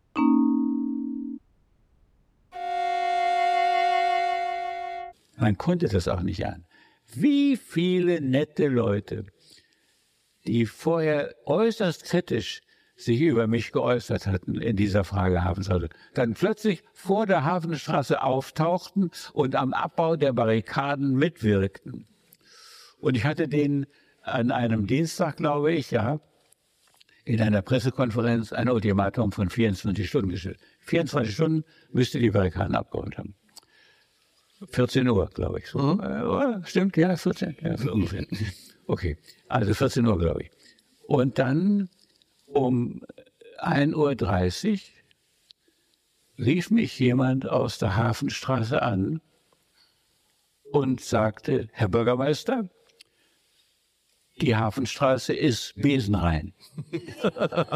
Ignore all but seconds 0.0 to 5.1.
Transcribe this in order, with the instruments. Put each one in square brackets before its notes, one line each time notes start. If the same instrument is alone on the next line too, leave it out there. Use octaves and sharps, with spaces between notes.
[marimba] A#3 C#4 D#4
[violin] F#4 F5